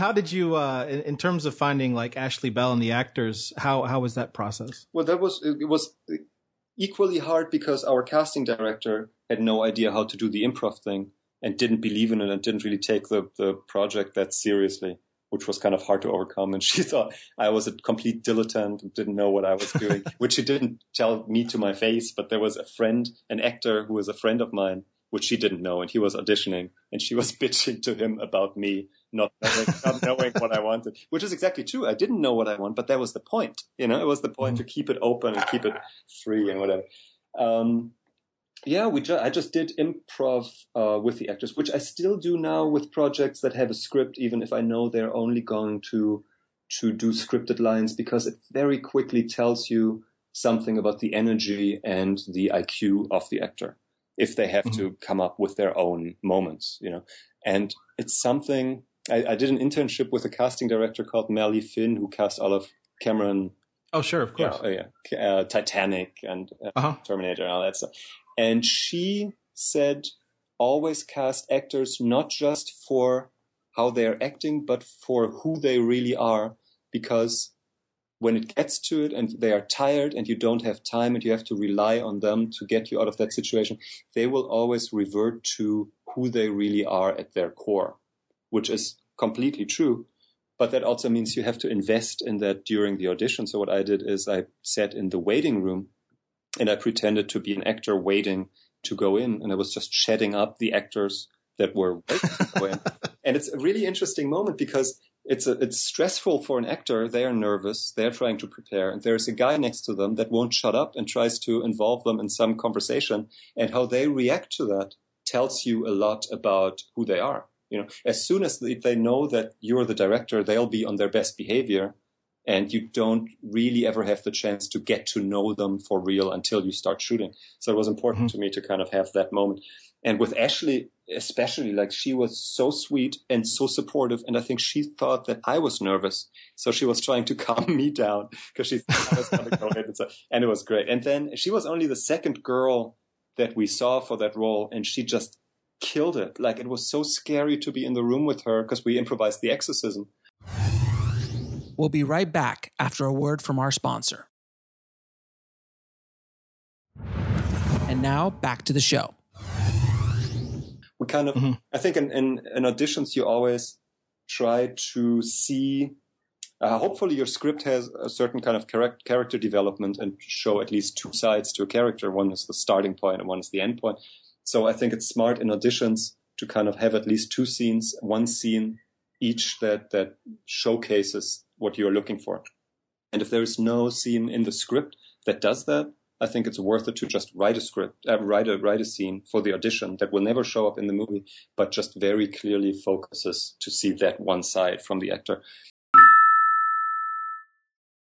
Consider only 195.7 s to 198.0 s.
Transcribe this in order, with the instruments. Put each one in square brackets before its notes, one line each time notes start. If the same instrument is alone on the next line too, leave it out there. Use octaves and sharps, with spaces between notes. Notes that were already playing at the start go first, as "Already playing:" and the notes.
[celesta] E6 A6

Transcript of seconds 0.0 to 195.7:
how did you, uh, in, in, terms of finding like Ashley Bell and the actors, how how was that process? Well, that was it was equally hard because our casting director had no idea how to do the improv thing and didn't believe in it and didn't really take the the project that seriously which was kind of hard to overcome. And she thought I was a complete dilettante and didn't know what I was doing, which she didn't tell me to my face. But there was a friend, an actor who was a friend of mine, which she didn't know. And he was auditioning and she was bitching to him about me not knowing, not knowing what I wanted, which is exactly true. I didn't know what I want, but that was the point. You know, it was the point to keep it open and keep it free and whatever. Um, yeah, we ju- I just did improv uh, with the actors, which I still do now with projects that have a script, even if I know they're only going to to do scripted lines, because it very quickly tells you something about the energy and the IQ of the actor if they have mm-hmm. to come up with their own moments, you know. And it's something I, I, did an internship with a casting director called Mali Finn, who cast all of Cameron. Oh, sure, of course. Yeah, yeah. Uh, Titanic and uh, uh-huh. Terminator and all that stuff. And she said, always cast actors not just for how they're acting, but for who they really are. Because when it gets to it and they are tired and you don't have time and you have to rely on them to get you out of that situation, they will always revert to who they really are at their core, which is completely true. But that also means you have to invest in that during the audition. So what I did is I sat in the waiting room and I pretended to be an actor waiting to go in, and I was just shedding up the actors that were waiting to go in. And it's a really interesting moment because it's a, it's stressful for an actor. They are nervous. They're trying to prepare, and there's a guy next to them that won't shut up and tries to involve them in some conversation. And how they react to that tells you a lot about who they are. You know, as soon as they know that you're the director, they'll be on their best behavior and you don't really ever have the chance to get to know them for real until you start shooting. So it was important mm-hmm. to me to kind of have that moment. And with Ashley, especially, like she was so sweet and so supportive. And I think she thought that I was nervous. So she was trying to calm me down because she thought I was going to go ahead and so, and it was great. And then she was only the second girl that we saw for that role. And she just killed it. Like it was so scary to be in the room with her because we improvised the exorcism. We'll be right back after a word from our sponsor. And now back to the show. We kind of, mm-hmm. I think in, in, in, auditions, you always try to see, uh, hopefully your script has a certain kind of char- character development and show at least two sides to a character. One is the starting point and one is the end point. So I think it's smart in auditions to kind of have at least two scenes, one scene each that, that showcases what you're looking for. And if there is no scene in the script that does that, I think it's worth it to just write a script, uh, write a write a scene for the audition that will never show up in the movie, but just very clearly focuses to see that one side from the actor,